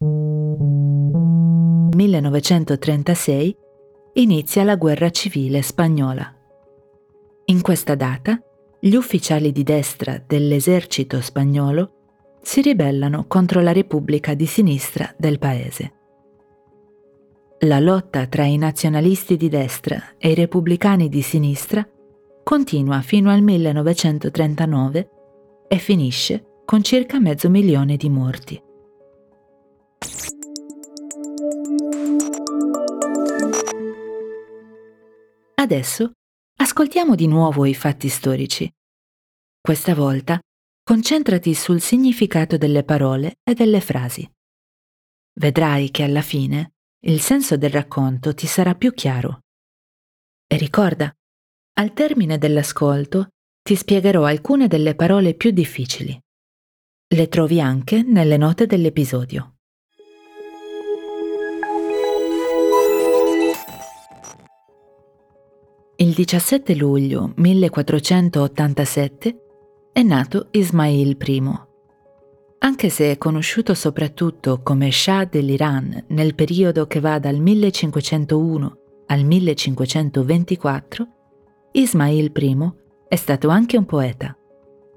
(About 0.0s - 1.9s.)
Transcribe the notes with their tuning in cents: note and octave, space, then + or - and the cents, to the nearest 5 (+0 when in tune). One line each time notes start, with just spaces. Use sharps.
D#3 -45
D3 -45
E3 +15